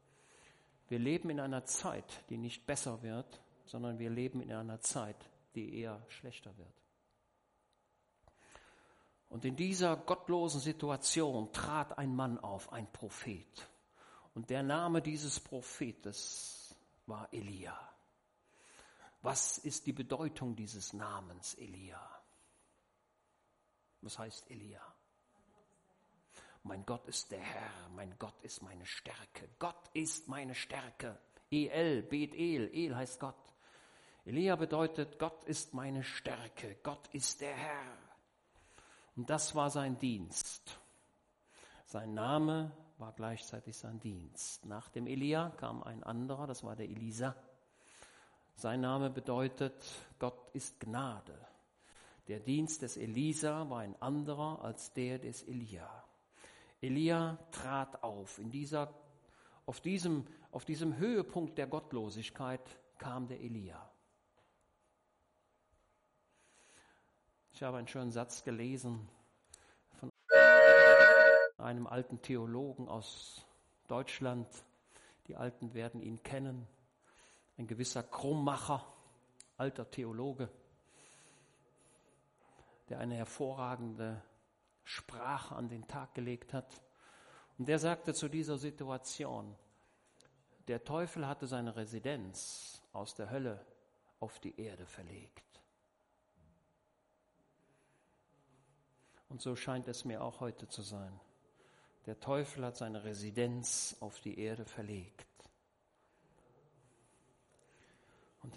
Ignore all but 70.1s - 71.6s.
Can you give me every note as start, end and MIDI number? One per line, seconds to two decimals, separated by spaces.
70.30 71.41 70
70.30 71.41 73
70.30 71.41 75
70.30 71.41 90